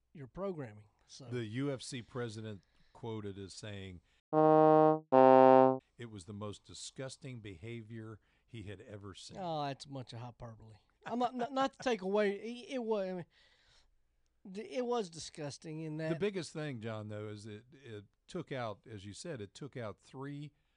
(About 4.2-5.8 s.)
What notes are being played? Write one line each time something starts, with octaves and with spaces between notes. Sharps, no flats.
D#3
C3